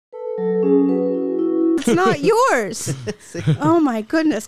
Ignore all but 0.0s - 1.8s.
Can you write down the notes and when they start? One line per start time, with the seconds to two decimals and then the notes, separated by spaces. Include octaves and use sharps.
0.13 A4 B4
0.37 F#3 A4
0.54 A4
0.63 C#4 G#4
0.89 F#4 B4
1.14 E4
1.39 E4